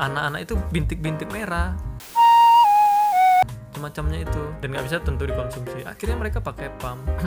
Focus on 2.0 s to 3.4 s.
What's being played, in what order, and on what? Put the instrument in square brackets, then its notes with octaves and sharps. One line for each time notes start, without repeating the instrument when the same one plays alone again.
[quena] A#5
G#5
F#5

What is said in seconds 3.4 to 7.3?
semacamnya itu. Dan nggak bisa tentu dikonsumsi. Akhirnya mereka pakai pam.